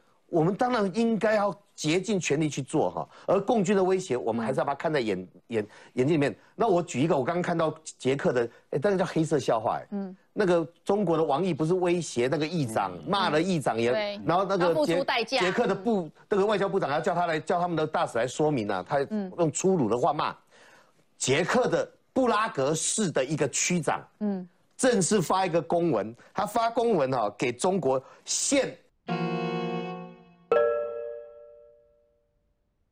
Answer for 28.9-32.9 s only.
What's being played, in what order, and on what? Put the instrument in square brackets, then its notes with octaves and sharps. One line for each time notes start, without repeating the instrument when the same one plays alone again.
[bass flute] E3 [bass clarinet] F3 [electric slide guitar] A#3 F4 [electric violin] F#4
[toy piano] A#4 D5